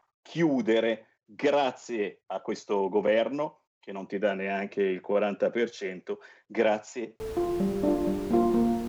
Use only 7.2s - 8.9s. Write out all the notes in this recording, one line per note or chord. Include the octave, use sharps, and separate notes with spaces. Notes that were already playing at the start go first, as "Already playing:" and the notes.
Already playing: A4
F4
G3
D4 F4
G3
A#3 F4
A#3